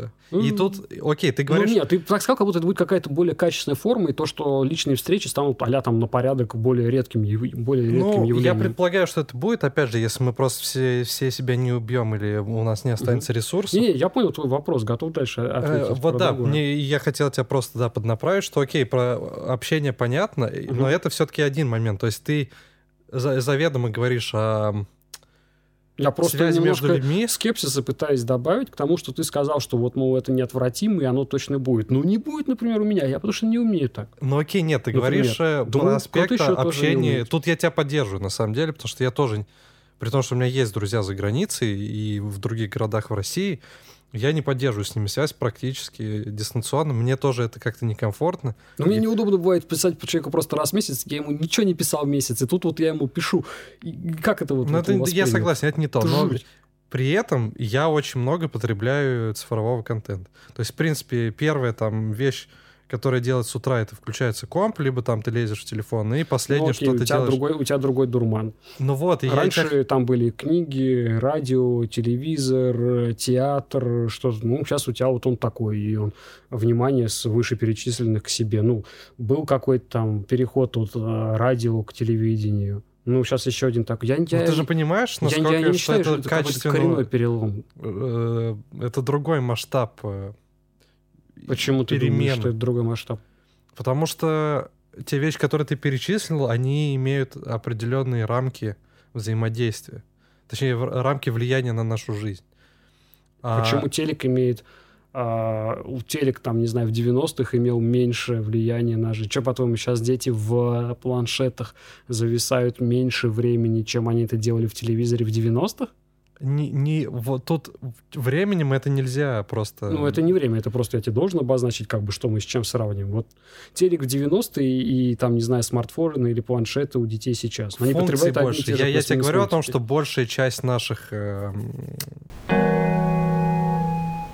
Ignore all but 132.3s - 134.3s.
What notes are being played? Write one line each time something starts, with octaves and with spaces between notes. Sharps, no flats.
E3 F#3 G3 A#4 G#5 D#7